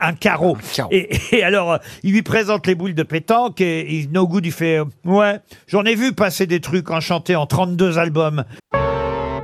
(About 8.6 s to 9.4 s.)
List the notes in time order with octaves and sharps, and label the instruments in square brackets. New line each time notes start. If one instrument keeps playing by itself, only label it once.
[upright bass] D1 C#2 [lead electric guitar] C3 [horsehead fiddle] A4 A#4 [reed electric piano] C#5